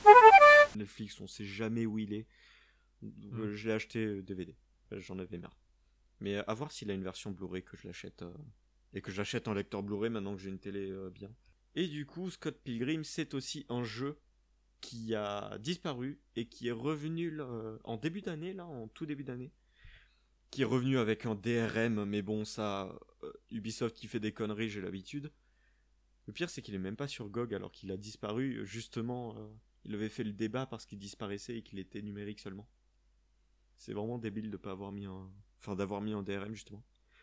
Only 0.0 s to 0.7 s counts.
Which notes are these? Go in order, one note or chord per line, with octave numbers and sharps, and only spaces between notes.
G#4
B4
A4
G5
D5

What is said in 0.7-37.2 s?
Netflix, on sait jamais où il est. Mm. Je l'ai acheté DVD. Euh, j'en avais marre. Mais à voir s'il a une version Blu-ray que je l'achète euh, et que j'achète en lecteur Blu-ray maintenant que j'ai une télé euh, bien. Et du coup, Scott Pilgrim, c'est aussi un jeu qui a disparu et qui est revenu là, en début d'année, là, en tout début d'année. Qui est revenu avec un DRM, mais bon, ça, euh, Ubisoft qui fait des conneries, j'ai l'habitude. Le pire, c'est qu'il est même pas sur GOG alors qu'il a disparu, justement, euh, il avait fait le débat parce qu'il disparaissait et qu'il était numérique seulement. C'est vraiment débile de pas avoir mis un, enfin, d'avoir mis un DRM, justement.